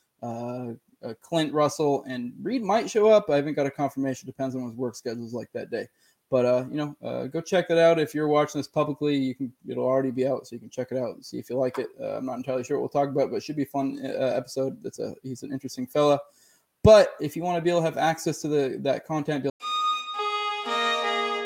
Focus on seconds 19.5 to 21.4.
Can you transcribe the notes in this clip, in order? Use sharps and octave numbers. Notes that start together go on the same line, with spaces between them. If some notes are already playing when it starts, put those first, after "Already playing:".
D#6
G#4
A#3 D#5
G#4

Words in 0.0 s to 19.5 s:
uh, uh, Clint Russell, and Reed might show up. I haven't got a confirmation. Depends on what his work schedule is like that day. But uh, you know, uh, go check that out. If you're watching this publicly, you can it'll already be out, so you can check it out and see if you like it. Uh, I'm not entirely sure what we'll talk about, but it should be a fun uh, episode. That's a he's an interesting fella. But if you want to be able to have access to the that content, be